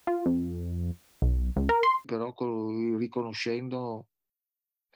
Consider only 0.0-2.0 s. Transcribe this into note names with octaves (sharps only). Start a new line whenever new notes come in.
F4
F2
B1
C#2
A#4
C6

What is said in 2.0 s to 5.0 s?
però riconoscendo,